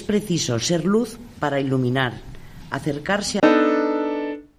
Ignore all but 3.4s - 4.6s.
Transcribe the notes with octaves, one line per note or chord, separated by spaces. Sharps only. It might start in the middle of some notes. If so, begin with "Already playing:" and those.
B3 D4 D#4 A4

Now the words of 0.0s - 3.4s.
preciso ser luz para iluminar, acercarse